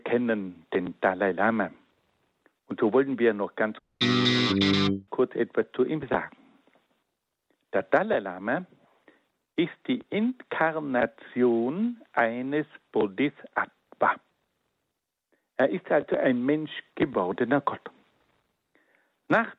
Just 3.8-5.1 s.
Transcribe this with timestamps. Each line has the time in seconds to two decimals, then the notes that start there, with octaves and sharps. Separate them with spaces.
4.01 G2 B2
4.25 G#2
4.49 G2
4.62 D3
4.73 D3